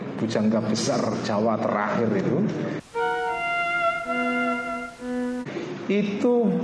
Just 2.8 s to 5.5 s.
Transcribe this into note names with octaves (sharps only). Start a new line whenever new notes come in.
A#4 F#5
F5
B3 F5
B3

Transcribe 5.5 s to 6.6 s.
itu